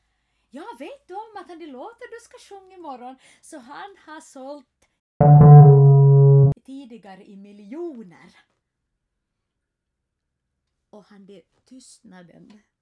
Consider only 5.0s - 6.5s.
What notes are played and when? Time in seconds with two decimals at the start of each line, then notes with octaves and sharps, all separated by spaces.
5.20 D3
5.41 D3
5.60 C#3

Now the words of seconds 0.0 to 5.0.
Ja, vet om att han de låter du ska sjunga imorgon så han har sålt